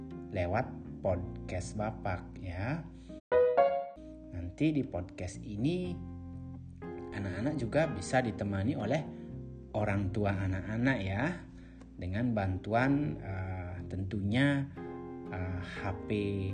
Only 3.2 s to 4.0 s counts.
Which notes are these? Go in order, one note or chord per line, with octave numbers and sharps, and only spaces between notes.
B4 D#5
C#5 F5